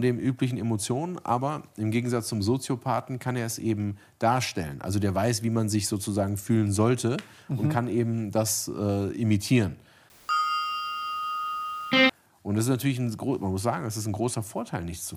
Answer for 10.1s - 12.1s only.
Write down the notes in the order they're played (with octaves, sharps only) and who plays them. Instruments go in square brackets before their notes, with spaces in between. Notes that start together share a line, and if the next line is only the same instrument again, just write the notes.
[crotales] D#6 F6
[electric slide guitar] C4